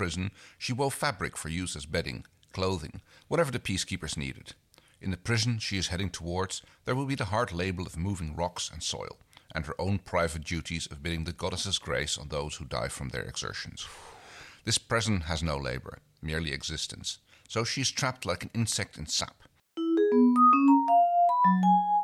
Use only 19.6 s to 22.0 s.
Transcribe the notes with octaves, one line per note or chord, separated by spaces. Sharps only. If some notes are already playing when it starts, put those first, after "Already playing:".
E4
G#4
B3
D#6
C#4
A#5
F5
B5
F#3
G#5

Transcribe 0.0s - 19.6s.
prison, she wove fabric for use as bedding, clothing, whatever the peacekeepers needed. In the prison she is heading towards, there will be the hard labor of moving rocks and soil, and her own private duties of bidding the goddess's grace on those who die from their exertions. This prison has no labor, merely existence, so she is trapped like an insect in sap,